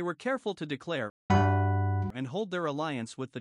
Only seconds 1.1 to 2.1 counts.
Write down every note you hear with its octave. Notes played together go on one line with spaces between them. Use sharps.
G2 G3 F#4 F#5 B5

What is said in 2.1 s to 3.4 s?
and hold their alliance with the